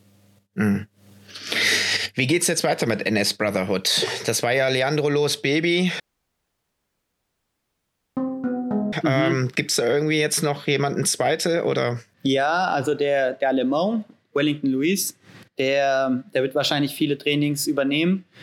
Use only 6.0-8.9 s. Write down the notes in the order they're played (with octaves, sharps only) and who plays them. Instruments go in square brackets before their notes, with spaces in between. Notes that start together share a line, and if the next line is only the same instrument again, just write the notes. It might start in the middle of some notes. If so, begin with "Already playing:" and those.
[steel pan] C4
B3
G#3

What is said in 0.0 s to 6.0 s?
Mhm. Wie geht's jetzt weiter mit NS Brotherhood? Das war ja Leandro Los Baby.